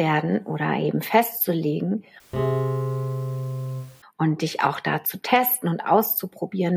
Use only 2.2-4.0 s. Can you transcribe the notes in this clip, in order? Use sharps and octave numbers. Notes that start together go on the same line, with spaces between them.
C3 G#4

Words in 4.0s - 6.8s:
und dich auch da zu testen und auszuprobieren,